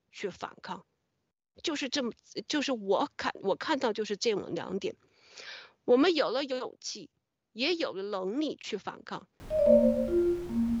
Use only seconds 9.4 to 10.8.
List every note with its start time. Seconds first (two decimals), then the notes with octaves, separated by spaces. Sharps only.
9.50 D#5
9.59 D5
9.66 A#3 C5
10.08 F4
10.49 A#3